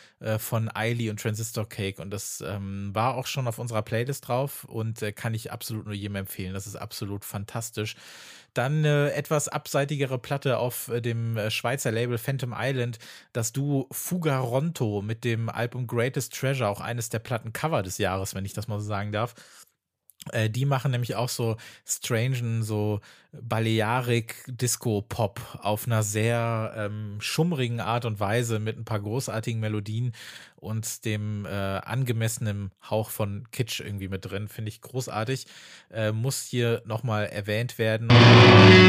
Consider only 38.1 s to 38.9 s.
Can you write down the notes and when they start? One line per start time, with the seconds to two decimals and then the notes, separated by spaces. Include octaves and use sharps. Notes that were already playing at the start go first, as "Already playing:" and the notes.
Already playing: A#2 B3 B4
38.19 F#3
38.39 G#2
38.57 F#3